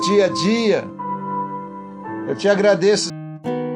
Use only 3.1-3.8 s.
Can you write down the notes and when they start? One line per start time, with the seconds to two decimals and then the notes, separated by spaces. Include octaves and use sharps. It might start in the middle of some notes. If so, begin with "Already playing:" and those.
Already playing: D#3
3.44 D#3 B3 F#4